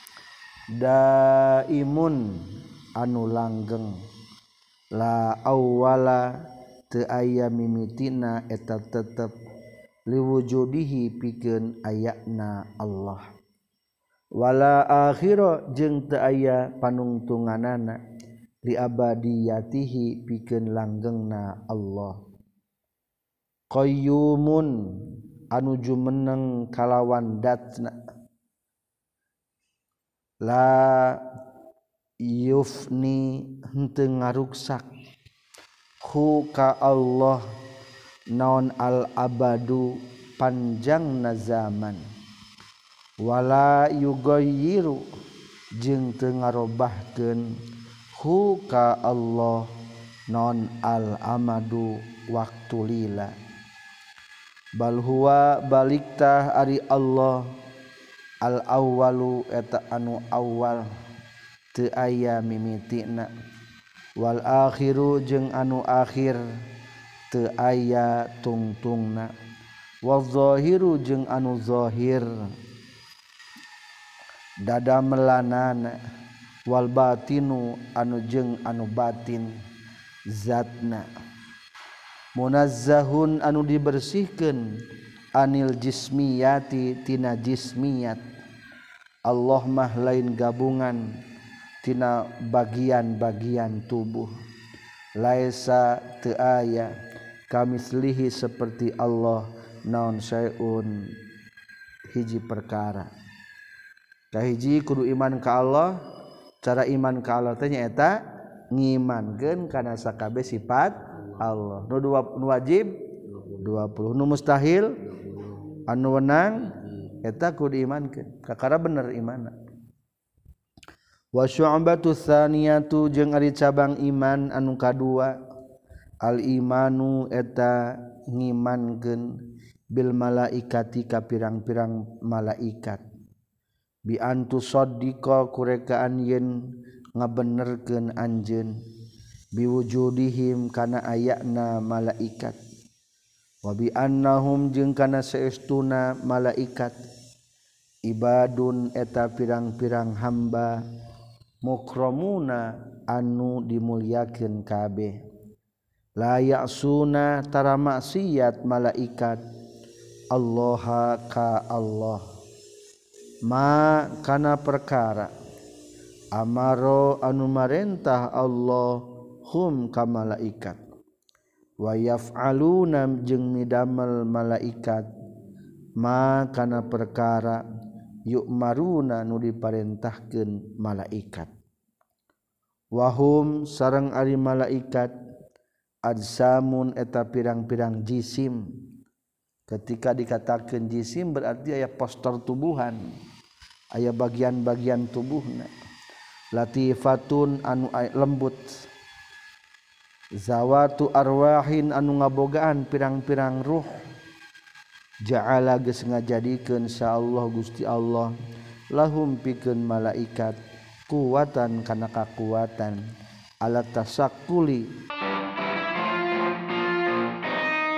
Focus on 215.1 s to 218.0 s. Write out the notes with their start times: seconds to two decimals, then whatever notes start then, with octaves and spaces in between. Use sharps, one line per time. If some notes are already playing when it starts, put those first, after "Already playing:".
Already playing: D4
215.21 G2 E3 G3
215.57 G2 E3 G3 E4
215.76 E4
215.95 A2 F3 F4
216.32 A2
216.37 F3
216.70 A#2 F3 F4
217.06 A#2 F3
217.44 E2 C3 D#4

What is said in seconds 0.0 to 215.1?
Daimun anu langgeng. La awwala teu aya mimitina eta tetep. Liwujudihi pikeun ayana Allah. Wala akhira jeung teu aya panungtunganana. liabadiyatihi pikeun langgengna Allah. Qayyumun anu jumeneng kalawan datna. La yufni henteu ngaruksak. Hu ka Allah naon al abadu panjang na zaman. Wala yugayiru jeung teu ngarobahkeun hu ka Allah non al amadu waktu lila. Bal huwa baliktah ari Allah al awwalu eta anu awal teu aya mimitina wal akhiru jeung anu akhir teu aya tungtungna. Wal zahiru jeung anu zahir dada melanana. wal batinu anu batin zatna. Munazzahun anu dibersihkan anil jismiyati tina jismiyat. Allah mah lain gabungan tina bagian-bagian tubuh. Laisa teaya kamislihi seperti Allah naon syai'un. Hiji perkara. Kahiji kudu iman ka Allah cara iman ka Allah teh nyaeta ngimankeun kana sakabe sifat Allah. Nu dua nu wajib 20 nu mustahil anu wenang eta kudu imankeun. Kakara bener imanna wa syu'batu tsaniyatu jeung ari cabang iman anu kadua. Al imanu eta ngimankeun bil malaikati ka pirang-pirang malaikat. Bi antu saddiqa kurekaan yen ngabenerkeun anjeun. Biwujudihim kana ayakna malaikat. Wa bi annahum jeung kana saestuna malaikat. Ibadun eta pirang-pirang hamba. Mukramuna anu dimulyakeun kabeh la ya'suna tara maksiat malaikat. Allah ka Allah ma kana perkara. Amaro anu marentah Allah hum ka malaikat. Wayaf alunam jeung midamel malaikat. Ma kana perkara. Yuk maruna nu diparentahkeun malaikat. Wahum sareng ari malaikat. Adsamun eta pirang-pirang jisim. Ketika dikatakan jisim berarti aya poster tubuhan aya bagian-bagian tubuhna. Latifatun anu lembut. Zawatu arwahin anu ngabogaan pirang-pirang ruh. Ja'ala geus ngajadikeun Allah Gusti Allah. Lahum pikeun malaikat kuatan kana kakuatan alat tasakuli